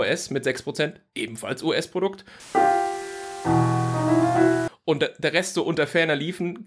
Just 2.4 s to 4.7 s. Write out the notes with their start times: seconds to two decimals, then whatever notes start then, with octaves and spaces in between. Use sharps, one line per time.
2.55 F4 G4
3.45 E2 B2
3.94 D#4
4.08 E4
4.21 F4
4.35 E4 F#4